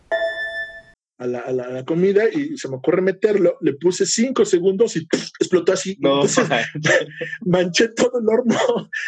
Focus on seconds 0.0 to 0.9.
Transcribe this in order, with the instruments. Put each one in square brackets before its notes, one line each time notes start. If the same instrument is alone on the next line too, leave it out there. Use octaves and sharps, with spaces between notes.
[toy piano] E5 [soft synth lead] A6